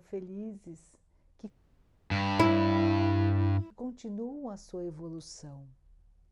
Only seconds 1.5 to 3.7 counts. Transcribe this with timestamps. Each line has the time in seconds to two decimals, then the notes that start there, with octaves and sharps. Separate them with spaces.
2.11 G2
2.40 E4